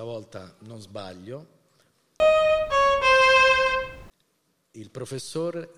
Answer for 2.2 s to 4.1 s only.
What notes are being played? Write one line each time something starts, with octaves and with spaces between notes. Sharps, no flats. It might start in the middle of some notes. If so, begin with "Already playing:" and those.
Already playing: D#5
C#5
C5